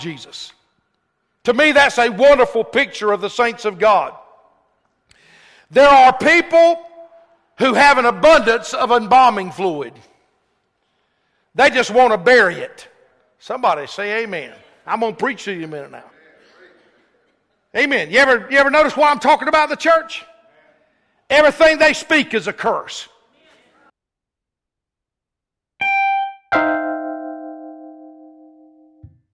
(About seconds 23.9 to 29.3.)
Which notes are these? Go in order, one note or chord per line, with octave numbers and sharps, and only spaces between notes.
G5
D#4 C5 E5 F5 G5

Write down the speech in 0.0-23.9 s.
Jesus. To me, that's a wonderful picture of the saints of God. There are people who have an abundance of embalming fluid. They just want to bury it. Somebody say amen. I'm going to preach to you a minute now. Amen. You ever, you ever notice why I'm talking about the church? Everything they speak is a curse.